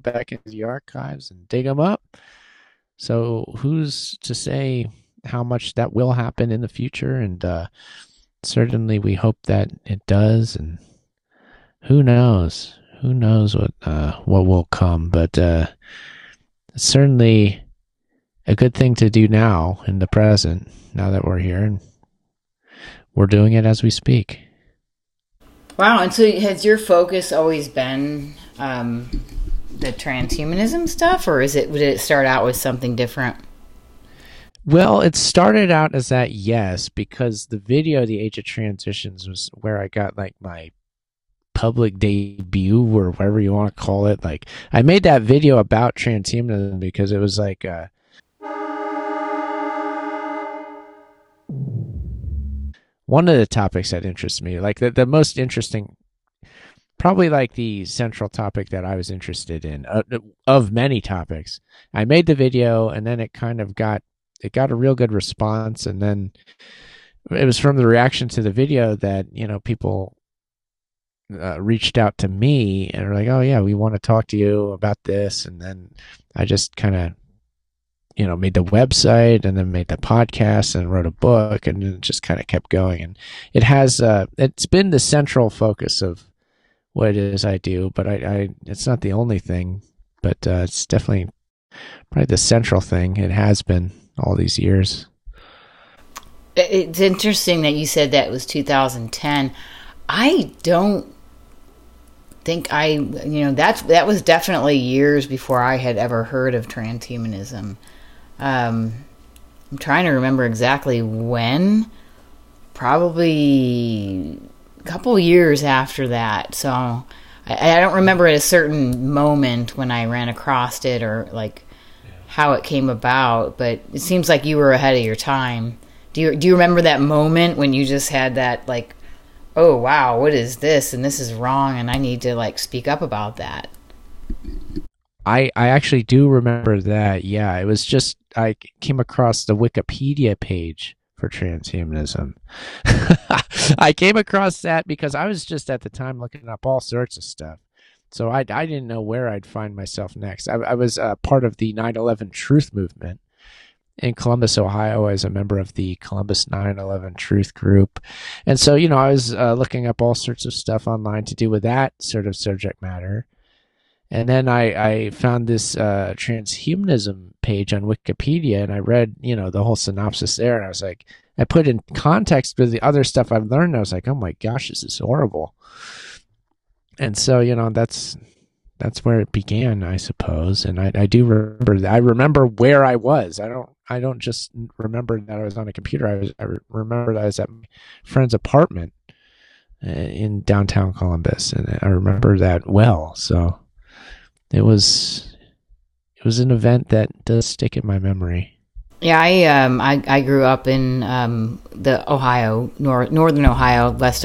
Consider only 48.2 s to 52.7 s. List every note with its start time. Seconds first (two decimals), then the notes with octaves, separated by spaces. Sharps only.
48.42 D4 D#4 G#4
51.49 C3
51.68 A2
51.94 B1
52.24 C#2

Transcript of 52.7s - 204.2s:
one of the topics that interests me. Like, the, the most interesting, probably like the central topic that I was interested in uh, of many topics. I made the video and then it kind of got, it got a real good response. And then, it was from the reaction to the video that you know people uh, reached out to me and were like, "Oh yeah, we want to talk to you about this," and then I just kind of you know made the website and then made the podcast and wrote a book and it just kind of kept going and it has uh, it's been the central focus of what it is I do, but I, I it's not the only thing, but uh, it's definitely probably the central thing. It has been all these years. It's interesting that you said that was 2010. I don't think I, you know, that's that was definitely years before I had ever heard of transhumanism. Um, I'm trying to remember exactly when. Probably couple years after that. So I, I don't remember at a certain moment when I ran across it or like how it came about. But it seems like you were ahead of your time. Do you do you remember that moment when you just had that like, oh wow, what is this? And this is wrong, and I need to like speak up about that. I I actually do remember that. Yeah, it was just I came across the Wikipedia page for transhumanism. I came across that because I was just at the time looking up all sorts of stuff. So I, I didn't know where I'd find myself next. I, I was uh, part of the 9 11 Truth Movement in Columbus, Ohio, as a member of the Columbus 9 11 Truth Group. And so, you know, I was uh, looking up all sorts of stuff online to do with that sort of subject matter. And then I, I found this uh, transhumanism page on Wikipedia and I read, you know, the whole synopsis there. And I was like, I put in context with the other stuff I've learned. I was like, oh my gosh, this is horrible. And so, you know, that's that's where it began, I suppose. And I, I do remember that. I remember where I was. I don't I don't just remember that I was on a computer. I was I remember that I was at my friend's apartment uh, in downtown Columbus, and I remember that well. So it was it was an event that does stick in my memory. Yeah, I um I, I grew up in um the Ohio, nor- northern Ohio, west